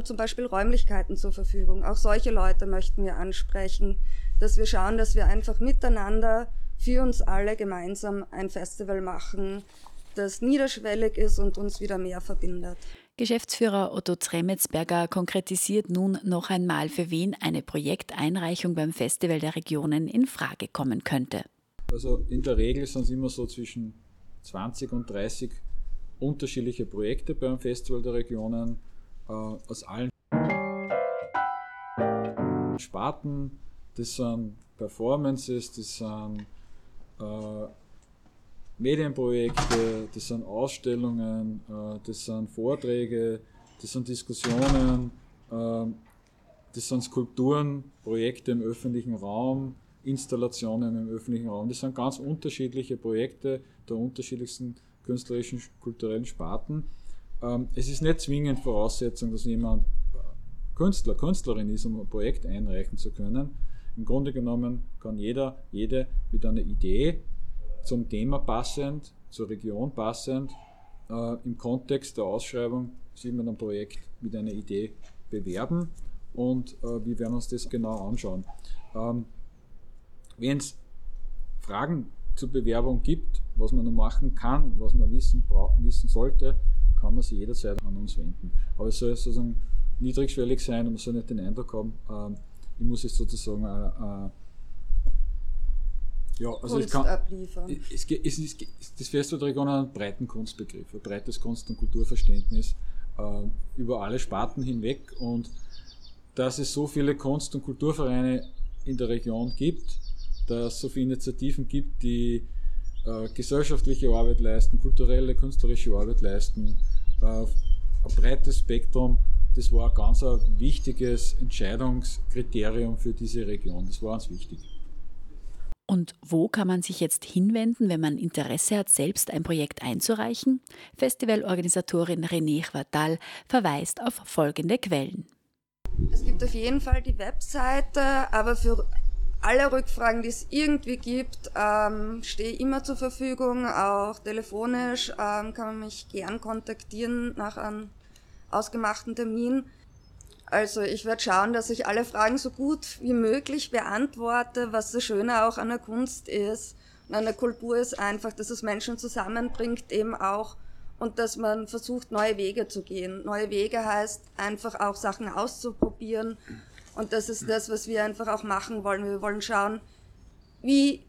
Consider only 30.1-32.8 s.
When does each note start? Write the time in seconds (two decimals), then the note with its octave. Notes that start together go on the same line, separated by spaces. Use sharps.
30.32 D#2 D#3 E3
30.48 G3 C#5 G#5 C7
30.90 B4 C5 D5 E5 F5
31.34 F#5 G5 B5 E6 F#6
31.98 A1 G4 A#4 D5 F5 G5
32.37 G2 B2 D3 F#3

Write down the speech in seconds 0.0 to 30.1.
zum Beispiel Räumlichkeiten zur Verfügung. Auch solche Leute möchten wir ansprechen, dass wir schauen, dass wir einfach miteinander für uns alle gemeinsam ein Festival machen, das niederschwellig ist und uns wieder mehr verbindet. Geschäftsführer Otto Tremetsberger konkretisiert nun noch einmal, für wen eine Projekteinreichung beim Festival der Regionen in Frage kommen könnte. Also in der Regel sind es immer so zwischen 20 und 30 unterschiedliche Projekte beim Festival der Regionen äh, aus allen